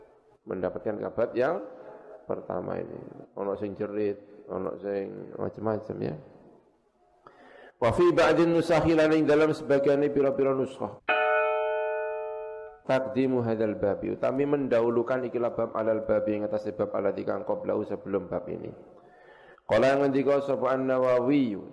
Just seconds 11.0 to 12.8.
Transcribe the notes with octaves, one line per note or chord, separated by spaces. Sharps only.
A4 D#5 F#5